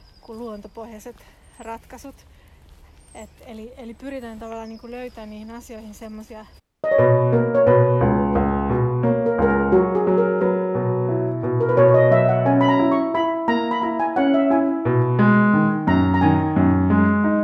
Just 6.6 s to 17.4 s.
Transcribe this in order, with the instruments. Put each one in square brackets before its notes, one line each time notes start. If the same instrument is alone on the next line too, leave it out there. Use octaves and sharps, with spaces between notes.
[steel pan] D#5
C#5
[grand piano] B2 [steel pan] B4
[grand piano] A#3 [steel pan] A#4
[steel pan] C#5
[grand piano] B2 [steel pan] B4
[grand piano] C#2
C#2
B2
[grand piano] A#3 [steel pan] C#5
[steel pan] A#4
[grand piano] C#2 [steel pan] A#4
[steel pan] G#4
[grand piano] F#3 [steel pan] F#4
[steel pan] G#4
[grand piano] F#3
[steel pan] A#4
[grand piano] F#3 [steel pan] B4
[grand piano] B2
E4
B2
[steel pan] A#4
B4
[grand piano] B2 [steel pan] C#5
[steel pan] C#5
D#5
[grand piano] F#3 [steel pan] E5
[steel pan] F#5
[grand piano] C#4 [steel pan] G#5
[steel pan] B5
A#5
[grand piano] E4
[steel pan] C#6
[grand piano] E4 [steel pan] B5
[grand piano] A#3 [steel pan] A#5
[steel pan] B5
[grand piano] E4 [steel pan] A#5
[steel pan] G#5
[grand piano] C#4 [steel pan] F#5
[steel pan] E5
[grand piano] E4 [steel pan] G#5
[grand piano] B2
G#3
D#3
[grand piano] F#2 [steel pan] A#5
[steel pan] A#5
[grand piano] D#3 [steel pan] G#5
[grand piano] F#2
G#3
D#4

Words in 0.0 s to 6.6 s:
kuin luontopohjaiset ratkaisut. Et, eli, eli pyritään tavallaan niin kuin löytämään niihin asioihin